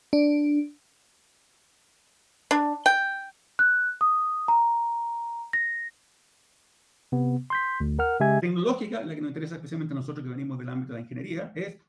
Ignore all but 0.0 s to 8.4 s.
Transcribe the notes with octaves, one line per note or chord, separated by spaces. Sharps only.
D4
D4
G5
F#6
D#6
A#5
A#6
C3 B3
C6 G6 B6
D2
A#4 F#5 F6
C#3 G#3 G4 E5 G#5 G#6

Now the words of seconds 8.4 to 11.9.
tecnológica, la que nos interesa especialmente a nosotros que venimos del ámbito de la ingeniería, es